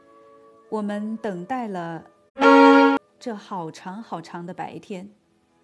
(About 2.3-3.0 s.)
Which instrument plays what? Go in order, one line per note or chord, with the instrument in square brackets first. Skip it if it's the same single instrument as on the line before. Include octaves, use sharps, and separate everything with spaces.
[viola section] C#4 [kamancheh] A#4